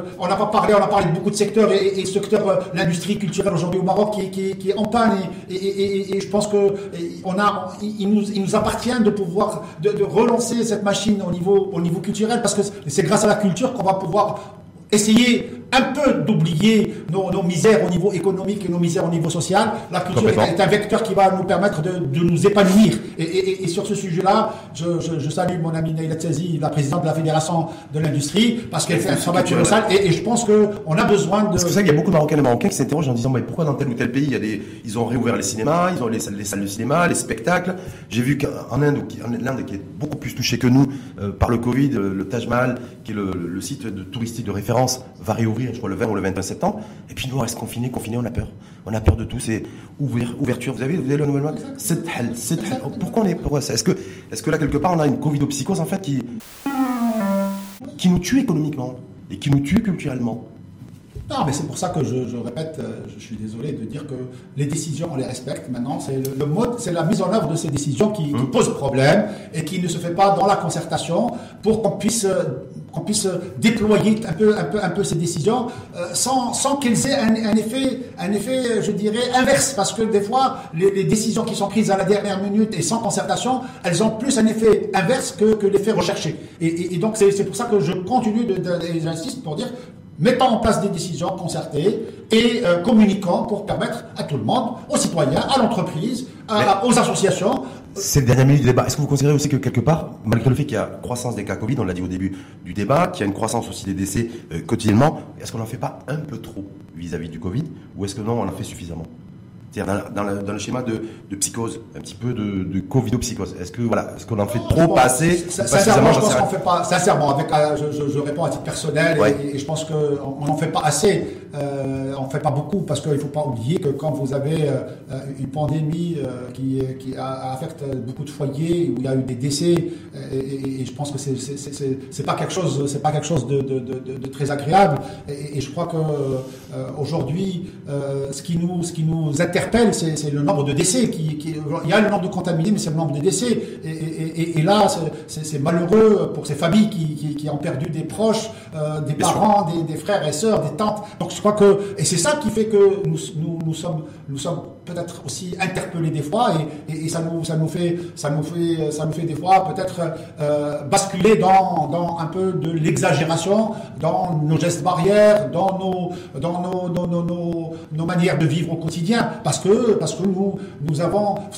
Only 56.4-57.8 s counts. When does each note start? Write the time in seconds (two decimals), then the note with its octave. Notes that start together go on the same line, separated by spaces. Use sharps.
56.66 C#4
56.74 C4
56.85 B3
56.97 A#3
57.09 A3
57.20 G3